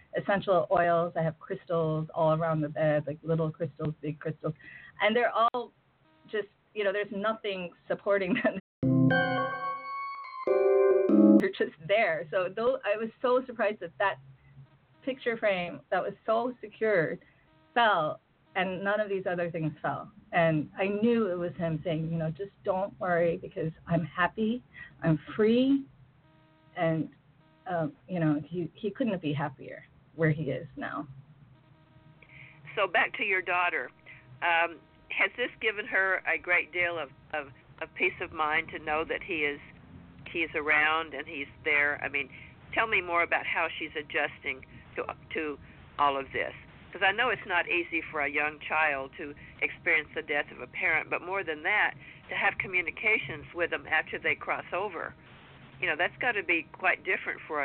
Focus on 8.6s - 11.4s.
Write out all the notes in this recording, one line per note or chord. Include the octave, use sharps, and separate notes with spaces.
C3 E3 C4
C5 F#5 G5 C#6 G6
C#6
C6
F#4 G4 C5 D5
G#3 C#4 D#4 E4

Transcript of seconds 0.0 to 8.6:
essential oils, I have crystals all around the bed, like little crystals, big crystals, and they're all just you know, there's nothing supporting them.